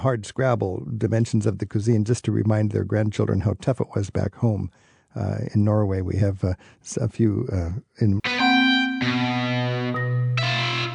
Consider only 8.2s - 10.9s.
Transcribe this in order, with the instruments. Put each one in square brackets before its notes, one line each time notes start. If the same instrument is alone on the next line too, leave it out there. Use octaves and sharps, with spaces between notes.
[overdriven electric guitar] B3 B4
[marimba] A#3 C4 F#5 [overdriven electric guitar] G5
[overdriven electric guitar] B2
[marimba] B2 A#6
[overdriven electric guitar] F4 E5